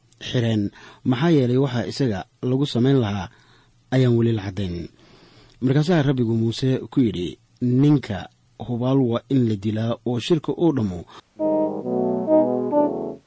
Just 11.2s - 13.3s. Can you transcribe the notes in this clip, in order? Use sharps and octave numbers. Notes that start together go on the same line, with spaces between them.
G#2 D#3 G3 D#4
B2 F#3 A3
B2 G#3 D#4
E2 C#3 F#3 A3 D4